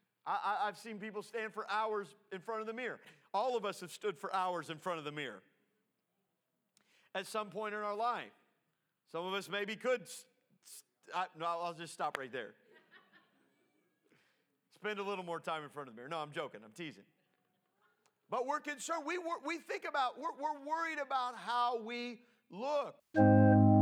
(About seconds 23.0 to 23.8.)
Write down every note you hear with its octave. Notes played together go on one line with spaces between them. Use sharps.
G#2 G#3 C4 C5